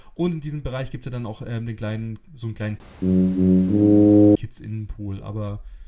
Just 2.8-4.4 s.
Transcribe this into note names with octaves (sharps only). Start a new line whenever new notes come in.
F#2
F#2
G#2